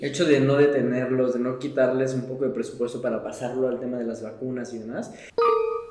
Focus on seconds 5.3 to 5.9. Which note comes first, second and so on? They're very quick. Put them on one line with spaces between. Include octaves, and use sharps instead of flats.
A#4 D#6 D6 A4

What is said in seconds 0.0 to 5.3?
El hecho de no detenerlos, de no quitarles un poco de presupuesto para pasarlo al tema de las vacunas y demás,